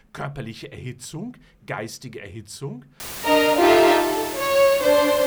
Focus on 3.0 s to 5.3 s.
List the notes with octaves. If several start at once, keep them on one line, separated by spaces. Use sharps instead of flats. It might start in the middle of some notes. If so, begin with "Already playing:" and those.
D4 A#4 D#5 A#5
D#4 F4 G4 A4 E5
A4
C#5
D4 C5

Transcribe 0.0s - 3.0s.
körperliche Erhitzung, geistige Erhitzung,